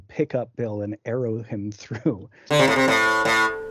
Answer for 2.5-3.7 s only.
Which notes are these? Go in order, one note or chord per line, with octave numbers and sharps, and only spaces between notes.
D3
C3
A2
C3
A2
A2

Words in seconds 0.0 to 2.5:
pick up Bill and arrow him through.